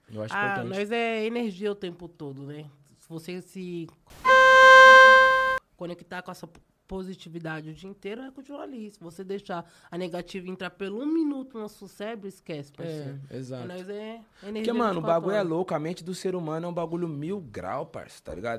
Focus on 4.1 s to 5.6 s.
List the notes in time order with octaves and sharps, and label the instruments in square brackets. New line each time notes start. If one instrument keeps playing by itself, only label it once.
[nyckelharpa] C5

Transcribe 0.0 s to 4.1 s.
Eu acho ah, importante. nós é energia o tempo todo, né? Se você se